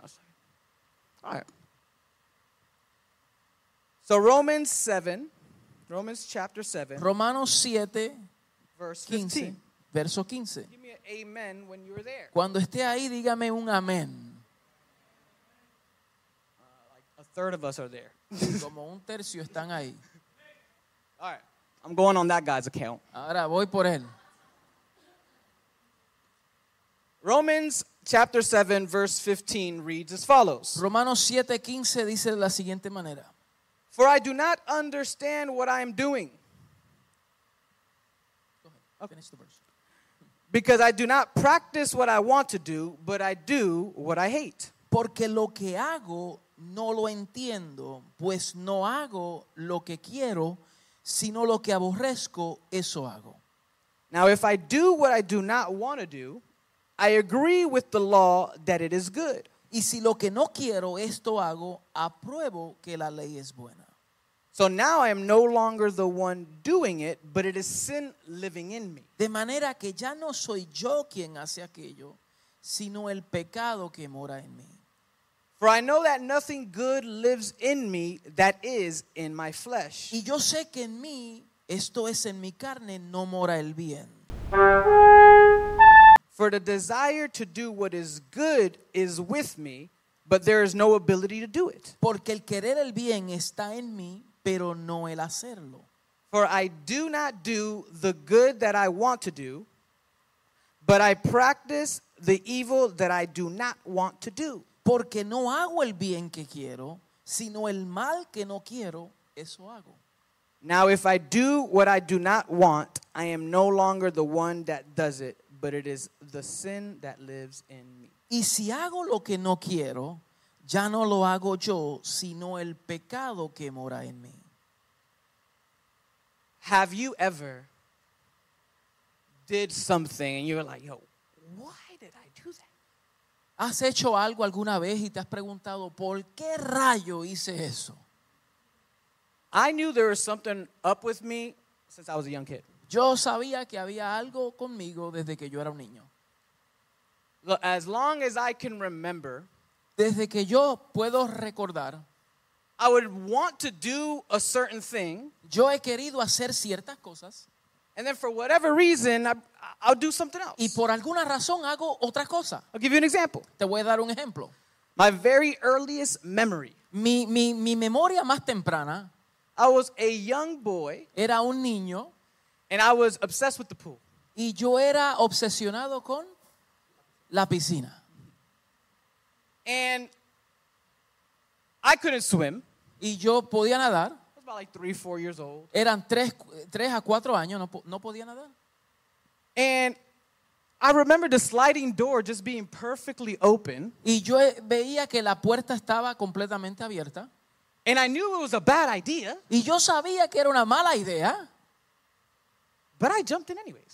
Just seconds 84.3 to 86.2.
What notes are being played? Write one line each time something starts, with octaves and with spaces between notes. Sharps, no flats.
G3
G#4
A5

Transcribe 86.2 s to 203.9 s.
For the desire to do what is good is with me, but there is no ability to do it. Porque el querer el bien está en mí, pero no el hacerlo. For I do not do the good that I want to do, but I practice the evil that I do not want to do. Porque no hago el bien que quiero, sino el mal que no quiero, eso hago. Now, if I do what I do not want, I am no longer the one that does it, but it is the sin that lives in me. Y si hago lo que no quiero, ya no lo hago yo, sino el pecado que mora en mí. Have you ever did something and you were like, yo, why did I do that? ¿Has hecho algo alguna vez y te has preguntado, ¿por qué rayo hice eso? I knew there was something up with me since I was a young kid. Yo sabía que había algo conmigo desde que yo era un niño. As long as I can remember, Desde que yo puedo recordar, I would want to do a certain thing, yo he querido hacer ciertas cosas and then for whatever reason, I, I'll do something else. y por alguna razón hago otra cosa. I'll give you an example. Te voy a dar un ejemplo. My very earliest memory Mi, mi, mi memoria más temprana I was a young boy, era un niño and I was obsessed with the pool. y yo era obsesionado con la piscina. And I couldn't swim. Y yo podía nadar. I was about like three, four years old. Eran tres, tres a cuatro años, no, no podía nadar. And I remember the sliding door just being perfectly open. Y yo eh, veía que la puerta estaba completamente abierta. And I knew it was a bad idea, Y yo sabía que era una mala idea, but I jumped in anyways.